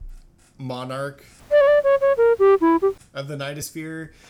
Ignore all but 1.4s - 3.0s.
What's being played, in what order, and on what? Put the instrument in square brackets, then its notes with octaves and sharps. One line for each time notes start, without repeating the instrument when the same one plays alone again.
[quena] D5
C#5
D5
C#5
C#5
A#4
G4
E4
G4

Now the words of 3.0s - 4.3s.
of the nightosphere